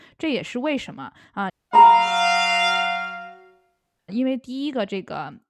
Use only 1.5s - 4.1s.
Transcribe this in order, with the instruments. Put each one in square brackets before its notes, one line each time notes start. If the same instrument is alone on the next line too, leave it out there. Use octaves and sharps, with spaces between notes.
[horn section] F#3 F#4 F5 [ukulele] A#5 B5